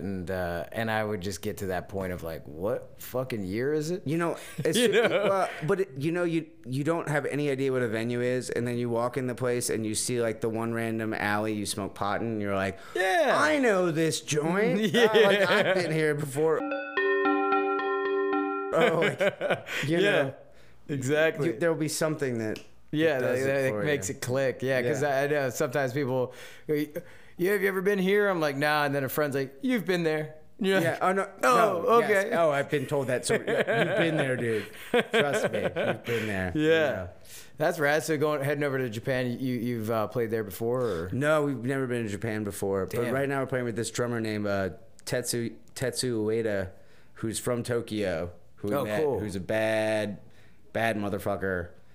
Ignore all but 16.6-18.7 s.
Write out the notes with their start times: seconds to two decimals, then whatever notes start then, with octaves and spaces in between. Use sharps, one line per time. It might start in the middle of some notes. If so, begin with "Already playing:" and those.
Already playing: D4 C#5
16.71 C#5
16.97 G4
17.25 D4
17.52 D4
17.79 G4
18.05 G4
18.33 D4